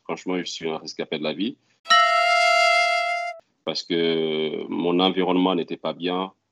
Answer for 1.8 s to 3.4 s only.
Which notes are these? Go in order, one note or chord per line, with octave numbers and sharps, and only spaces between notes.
E5 F5 E6 A#6 F#7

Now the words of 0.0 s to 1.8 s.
Franchement, je suis un rescapé de la vie